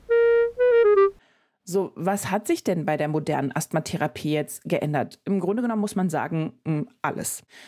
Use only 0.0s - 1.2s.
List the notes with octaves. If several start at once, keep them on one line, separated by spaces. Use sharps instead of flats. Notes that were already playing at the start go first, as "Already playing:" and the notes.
A#4
B4
A#4
G#4
G4